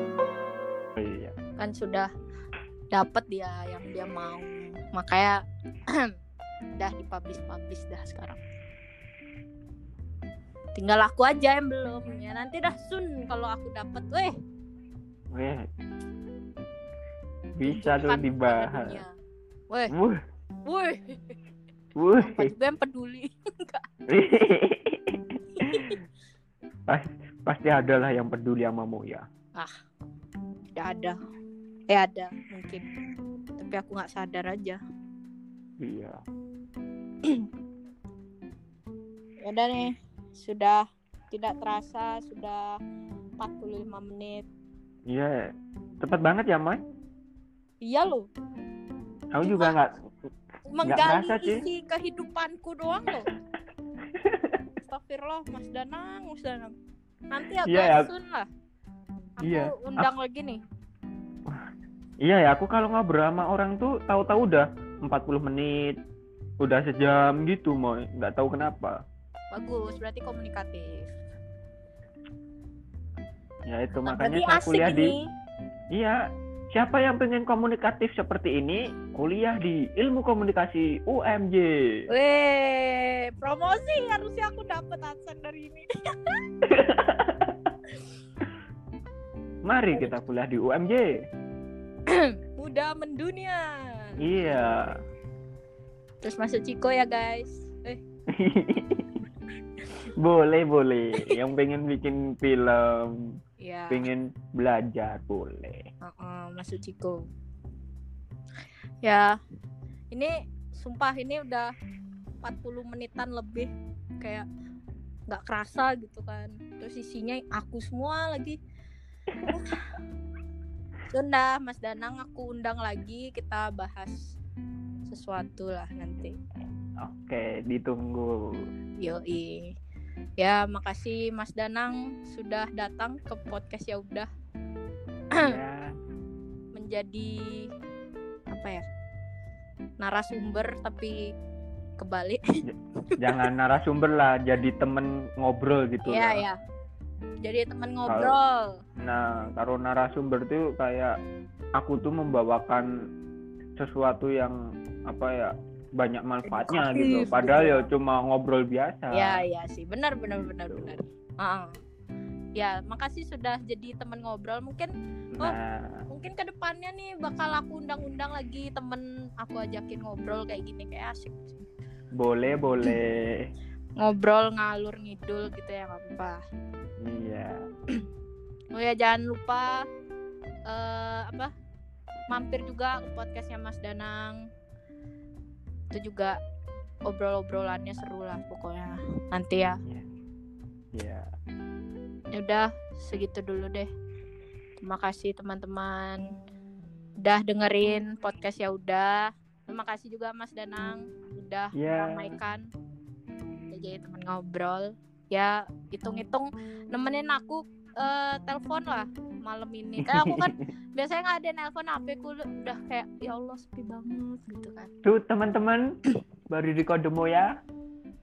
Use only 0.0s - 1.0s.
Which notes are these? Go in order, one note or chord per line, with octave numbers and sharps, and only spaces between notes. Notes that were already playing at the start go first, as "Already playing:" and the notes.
Already playing: A2 F#3 A#3 C#5
C5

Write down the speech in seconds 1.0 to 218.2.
iya. kan sudah dapat dia yang dia mau makanya udah dipublish publish dah sekarang tinggal aku aja yang belum ya. Nanti dah sun kalau aku dapat weh. Weh. Bisa tuh dibahas. weh. Weh. Wuh. apa juga yang peduli? Pas, pasti ada lah yang peduli sama Moya. tidak ada. Eh ada mungkin. Tapi aku nggak sadar aja. Iya. ya udah nih sudah tidak terasa sudah 45 menit Iya. Cepat banget ya, Moy. iya loh Aku juga nggak menggali sih. isi kehidupanku doang loh Astagfirullah Mas Danang Mas Danang nanti aku Iya, ya. sun lah aku Iya. undang lagi nih Iya ya, aku kalau ngobrol sama orang tuh tahu-tahu udah 40 menit, udah sejam gitu, Moy. Nggak tahu kenapa. Bagus berarti komunikatif Ya itu makanya berarti saya kuliah di ini Iya. Siapa yang pengen komunikatif seperti ini, kuliah di Ilmu Komunikasi UMJ. Weh, promosi harusnya aku dapat adsense dari ini. Mari kita kuliah di UMJ. Muda mendunia. Iya. Terus masuk Ciko ya guys. Eh, boleh, boleh. Yang pengen bikin film, ya. pengen belajar, boleh. Uh-uh, masuk Ciko. Ya, ini sumpah ini udah 40 menitan lebih kayak nggak kerasa gitu kan. Terus isinya aku semua lagi. Sudah, Mas Danang aku undang lagi kita bahas sesuatu lah nanti. Oke, ditunggu. Yoi. Ya, makasih Mas Danang sudah datang ke podcast ya udah ya. menjadi apa ya? narasumber tapi kebalik. Jangan narasumber lah, jadi temen ngobrol gitu Iya, lah. ya. Jadi teman ngobrol. Nah, kalau narasumber tuh kayak aku tuh membawakan sesuatu yang apa ya banyak manfaatnya Edukatif gitu. gitu Padahal ya. ya cuma ngobrol biasa. Ya, ya sih. Benar benar benar benar. Ah. Ya, makasih sudah jadi teman ngobrol. Mungkin Nah, mungkin ke depannya nih bakal aku undang-undang lagi temen aku ajakin ngobrol kayak gini kayak asik boleh boleh. ngobrol ngalur ngidul gitu ya nggak apa-apa Iya. oh ya jangan lupa eh apa mampir juga ke podcastnya Mas Danang itu juga obrol-obrolannya seru lah pokoknya. Nanti ya. Iya. ya udah segitu dulu deh. Terima kasih teman-teman. Udah dengerin podcast ya udah. Terima kasih juga Mas Danang. Udah Iya. meramaikan. Udah jadi teman ngobrol. Ya hitung-hitung nemenin aku eh, telepon lah malam ini kan aku kan biasanya nggak ada nelpon HP ku udah kayak ya Allah sepi banget gitu kan Tuh teman-teman baru di kode Moya.